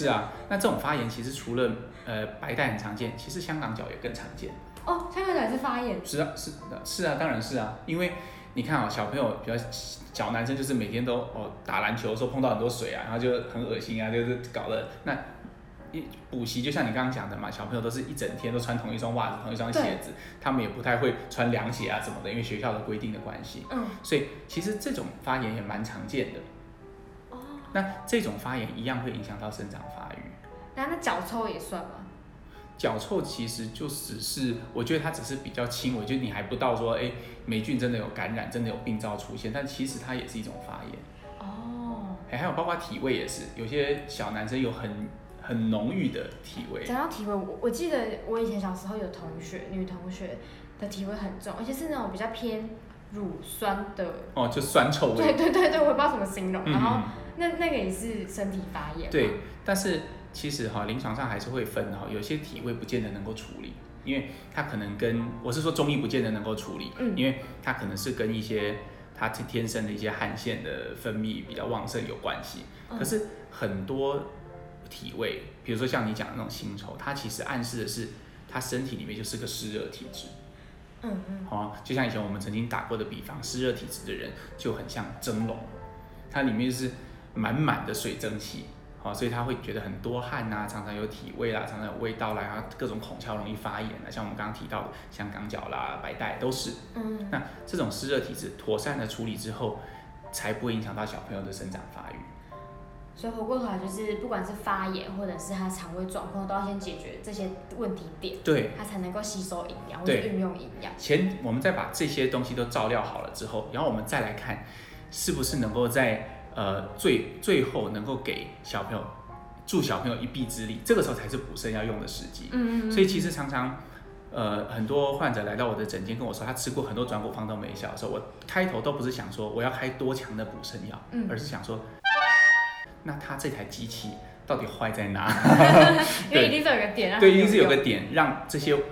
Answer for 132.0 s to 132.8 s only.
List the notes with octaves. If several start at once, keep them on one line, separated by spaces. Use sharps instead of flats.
G5
A5
D5
F#5
A#5